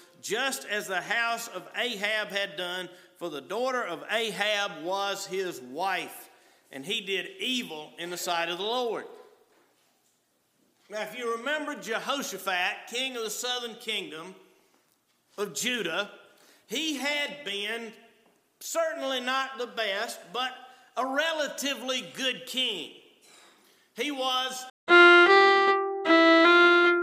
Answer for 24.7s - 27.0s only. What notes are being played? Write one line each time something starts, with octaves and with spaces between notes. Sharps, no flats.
F4
G4
E4
F4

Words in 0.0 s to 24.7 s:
just as the house of Ahab had done, for the daughter of Ahab was his wife. And he did evil in the sight of the Lord. Now, if you remember Jehoshaphat, king of the southern kingdom of Judah, he had been certainly not the best, but a relatively good king. He was